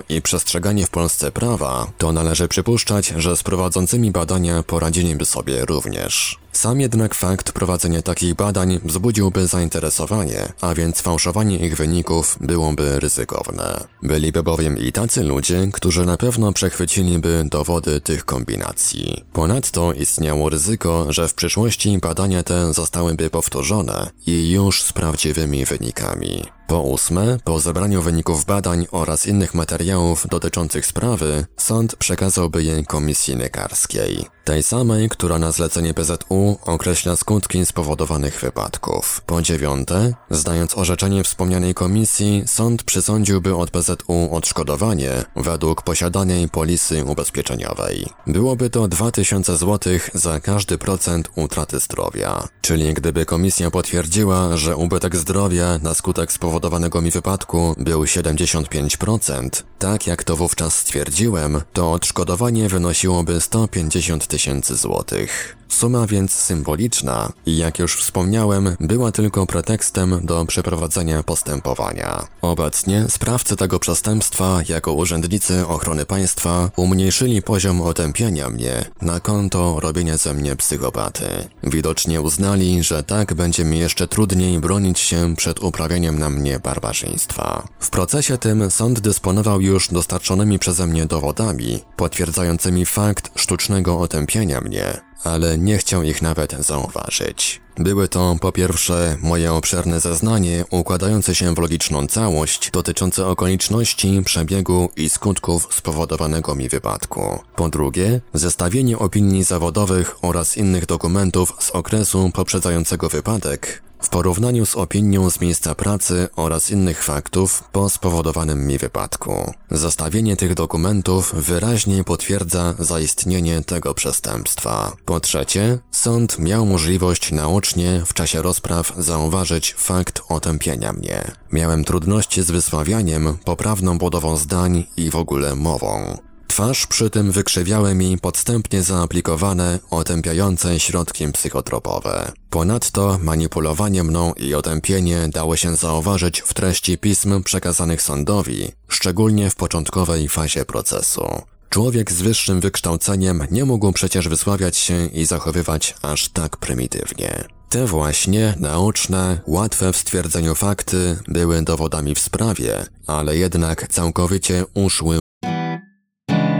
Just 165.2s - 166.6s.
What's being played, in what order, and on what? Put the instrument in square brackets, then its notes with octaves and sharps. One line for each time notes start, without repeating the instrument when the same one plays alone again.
[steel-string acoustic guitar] E3 G3 B3
C#3 E3 G#3 B3 D4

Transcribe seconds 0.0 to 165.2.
i przestrzeganie w Polsce prawa, to należy przypuszczać, że z prowadzącymi badania poradziliby sobie również. Sam jednak fakt prowadzenia takich badań wzbudziłby zainteresowanie, a więc fałszowanie ich wyników byłoby ryzykowne. Byliby bowiem i tacy ludzie, którzy na pewno przechwyciliby dowody tych kombinacji. Ponadto istniało ryzyko, że w przyszłości badania te zostałyby powtórzone i już z prawdziwymi wynikami. Po ósme, po zebraniu wyników badań oraz innych materiałów dotyczących sprawy, sąd przekazałby je komisji lekarskiej. Tej samej, która na zlecenie PZU określa skutki spowodowanych wypadków. Po dziewiąte, zdając orzeczenie wspomnianej komisji, sąd przysądziłby od PZU odszkodowanie według posiadanej polisy ubezpieczeniowej. Byłoby to 2000 zł za każdy procent utraty zdrowia. Czyli gdyby komisja potwierdziła, że ubytek zdrowia na skutek spowodowanego mi wypadku był 75%, tak jak to wówczas stwierdziłem, to odszkodowanie wynosiłoby 150 tysięcy złotych. Suma więc symboliczna i jak już wspomniałem, była tylko pretekstem do przeprowadzenia postępowania. Obecnie sprawcy tego przestępstwa jako urzędnicy ochrony państwa umniejszyli poziom otępiania mnie na konto robienia ze mnie psychopaty. Widocznie uznali, że tak będzie mi jeszcze trudniej bronić się przed uprawianiem na mnie barbarzyństwa. W procesie tym sąd dysponował już dostarczonymi przeze mnie dowodami, potwierdzającymi fakt sztucznego otępienia mnie, ale nie chciał ich nawet zauważyć. Były to po pierwsze moje obszerne zeznanie układające się w logiczną całość dotyczące okoliczności, przebiegu i skutków spowodowanego mi wypadku. Po drugie, zestawienie opinii zawodowych oraz innych dokumentów z okresu poprzedzającego wypadek w porównaniu z opinią z miejsca pracy oraz innych faktów po spowodowanym mi wypadku. Zestawienie tych dokumentów wyraźnie potwierdza zaistnienie tego przestępstwa. Po trzecie, sąd miał możliwość naocznie w czasie rozpraw zauważyć fakt otępienia mnie. Miałem trudności z wysławianiem, poprawną budową zdań i w ogóle mową. Twarz przy tym wykrzywiały mi podstępnie zaaplikowane, otępiające środki psychotropowe. Ponadto manipulowanie mną i otępienie dało się zauważyć w treści pism przekazanych sądowi, szczególnie w początkowej fazie procesu. Człowiek z wyższym wykształceniem nie mógł przecież wysławiać się i zachowywać aż tak prymitywnie. Te właśnie naoczne, łatwe w stwierdzeniu fakty były dowodami w sprawie, ale jednak całkowicie uszły